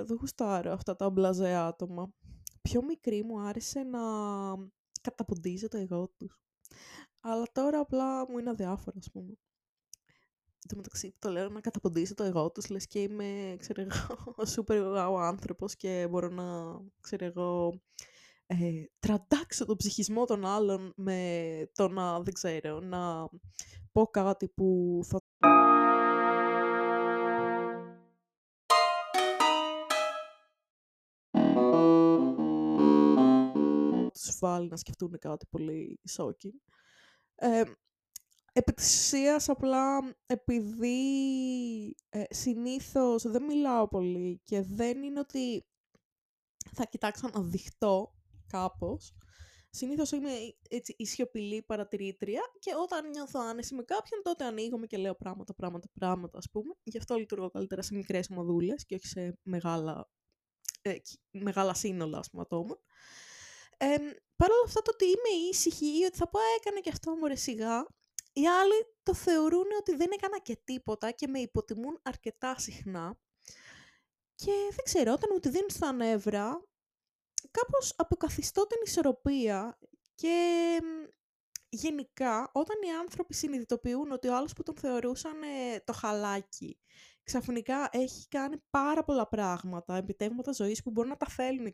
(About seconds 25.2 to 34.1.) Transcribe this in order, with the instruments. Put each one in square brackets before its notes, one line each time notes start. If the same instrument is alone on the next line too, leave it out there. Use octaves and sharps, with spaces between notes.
[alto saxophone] F3 [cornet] A#3 [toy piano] D4 E5 G#5 [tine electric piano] D#6
[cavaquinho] D#5 F5 C6 D#6
F#4 D#5
D#4 A#5 B5 D#6
D#5 E5 G#5
[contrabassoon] D#1
B2
E3
C3
D#2
D2
C3
D2
B1